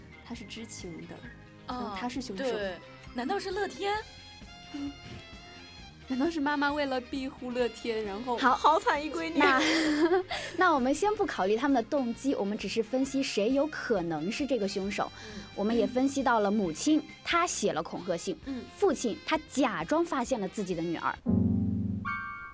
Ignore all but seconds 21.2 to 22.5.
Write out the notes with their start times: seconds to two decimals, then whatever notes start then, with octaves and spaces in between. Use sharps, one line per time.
21.26 F#2 A2 F#3 G#3 A#3 C4
22.05 C#6 D6 F6 G6 C#7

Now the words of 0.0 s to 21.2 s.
他是知情的，哦，他是凶手。对，难道是乐天？难道是妈妈为了庇护乐天，然后好好惨一闺女？那那我们先不考虑他们的动机，我们只是分析谁有可能是这个凶手。我们也分析到了母亲，她写了恐吓信；嗯，父亲他假装发现了自己的女儿。